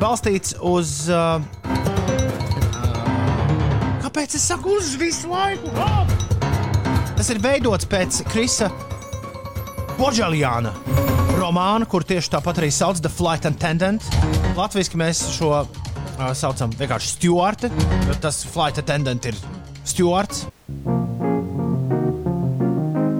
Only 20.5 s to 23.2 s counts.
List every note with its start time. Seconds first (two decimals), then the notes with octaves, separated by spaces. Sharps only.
20.69 C#2
20.85 C3 F3 A#3
21.04 A#2
21.20 F3 A#3 C#4 G#4
21.38 F#2
21.55 C#3 F3 A#3
21.73 C3
21.91 D#3 A#3 D#4 F#4
22.09 D#2
22.26 C#3 F3
22.43 C3
22.60 F#3 A#3 C#4 F4
22.78 D#3
22.95 G#3 C4 D#4